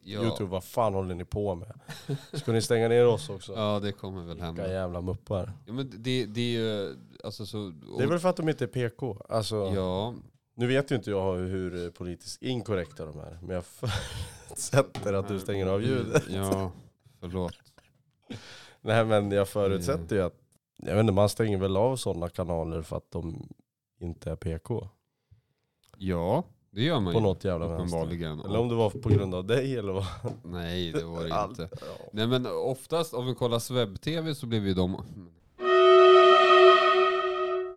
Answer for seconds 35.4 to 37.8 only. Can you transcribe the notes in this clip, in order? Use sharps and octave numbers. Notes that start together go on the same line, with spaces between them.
F#4 D#5 E5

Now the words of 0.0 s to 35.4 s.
Ja. Youtube, vad fan håller ni på med? Ska ni stänga ner oss också? Ja, det kommer väl Vilka hända. jävla muppar. Ja, men det, det är ju, alltså så... Det är väl för att de inte är PK. Alltså, Ja, Nu vet ju inte jag hur politiskt inkorrekta de är, men jag förutsätter att du stänger av ljudet. Ja, förlåt. Nej men jag förutsätter ju att, jag vet inte, man stänger väl av sådana kanaler för att de inte är PK. Ja, det gör man På ju. något jävla vänster. Eller om det var på grund av dig eller vad? Nej, det var det Allt. inte. Nej men oftast om vi kollar Sveb-TV så blev ju de...